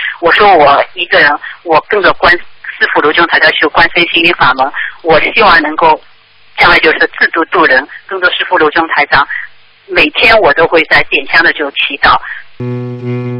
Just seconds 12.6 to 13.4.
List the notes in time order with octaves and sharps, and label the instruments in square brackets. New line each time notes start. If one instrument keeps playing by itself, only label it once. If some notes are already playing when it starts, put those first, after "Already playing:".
Already playing: [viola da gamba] B2
B2